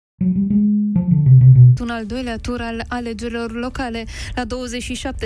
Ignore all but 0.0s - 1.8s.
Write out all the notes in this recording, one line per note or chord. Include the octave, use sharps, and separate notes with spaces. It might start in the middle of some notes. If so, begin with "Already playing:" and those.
F#3
G3
G#3
F3
D3
C3
C3
B2